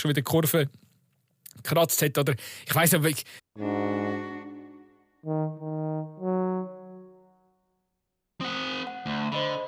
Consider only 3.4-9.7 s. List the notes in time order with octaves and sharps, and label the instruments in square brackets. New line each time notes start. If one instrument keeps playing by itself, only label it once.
[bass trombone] G#2 [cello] D4 F#4
[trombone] D#3
D#3
F#3
[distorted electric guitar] C4 F#5 [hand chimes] D#6
[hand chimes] F#5
[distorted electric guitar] D2
[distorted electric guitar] D3 [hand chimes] C5 D#5 B5